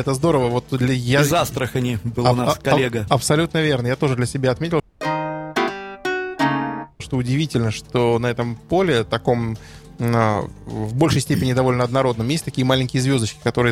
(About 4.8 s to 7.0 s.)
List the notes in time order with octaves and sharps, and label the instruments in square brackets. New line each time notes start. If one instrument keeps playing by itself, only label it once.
[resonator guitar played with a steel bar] D#3 C5 D#5
G3 A3 B3 E4 F4 G4
G3
F#4
C#3 F3 A3 A#3 C#4 D#4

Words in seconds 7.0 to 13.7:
что удивительно, что на этом поле таком в большей степени довольно однородным. Есть такие маленькие звездочки, которые